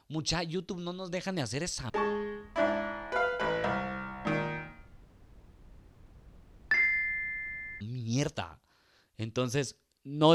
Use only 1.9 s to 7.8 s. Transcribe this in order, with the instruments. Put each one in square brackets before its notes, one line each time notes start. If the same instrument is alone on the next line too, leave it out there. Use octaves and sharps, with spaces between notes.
[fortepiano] G#3 A5 C#6
G#2 D4 E4
B4 F5
A1 B4
C2
A#2 D#3
[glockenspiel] A6 C7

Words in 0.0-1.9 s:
Mucha YouTube no nos deja de hacer esa